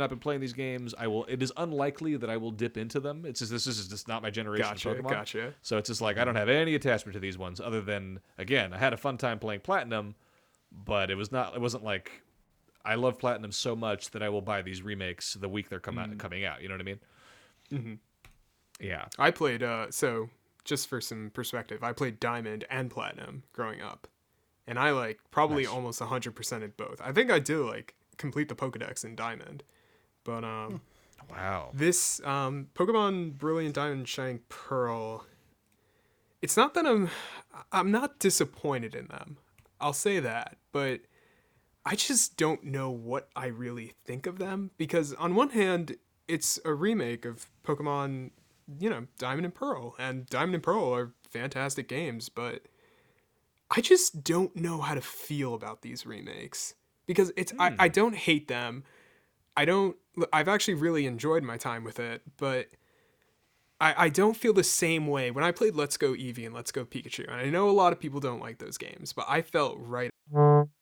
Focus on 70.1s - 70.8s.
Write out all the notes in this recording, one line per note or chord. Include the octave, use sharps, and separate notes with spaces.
D3